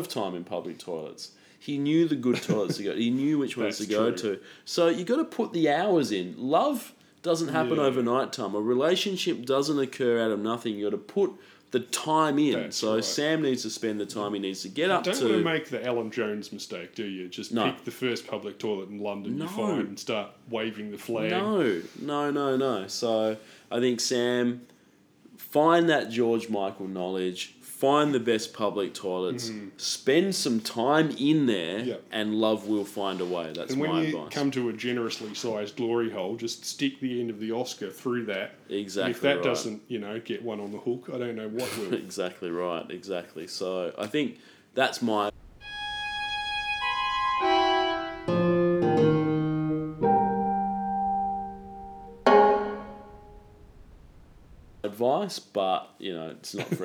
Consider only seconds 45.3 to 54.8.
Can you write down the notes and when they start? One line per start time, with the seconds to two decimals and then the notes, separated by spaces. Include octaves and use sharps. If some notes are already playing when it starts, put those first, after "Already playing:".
45.64 G#5
46.81 B5 C6
47.40 E4 F#4 G5
48.28 F3
48.82 D#3
48.97 D#3
50.01 G3 A#4 G5
52.26 G#3 C#4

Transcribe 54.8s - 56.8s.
advice, but you know it's not for